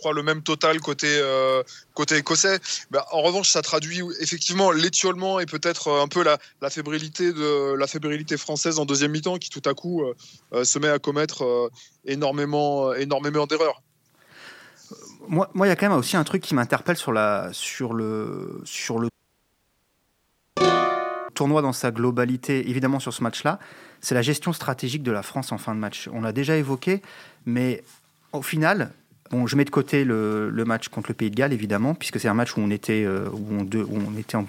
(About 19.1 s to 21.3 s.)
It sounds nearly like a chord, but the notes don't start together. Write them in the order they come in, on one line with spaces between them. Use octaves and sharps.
D5 F#4 F4 D#5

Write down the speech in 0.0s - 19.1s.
crois, le même total côté euh, côté écossais. Bah, en revanche, ça traduit effectivement l'étiolement et peut-être euh, un peu la, la, fébrilité de la fébrilité française en deuxième mi-temps, qui tout à coup se met à commettre énormément énormément d'erreurs. Moi, moi, il y a quand même aussi un truc qui m'interpelle sur sur le sur le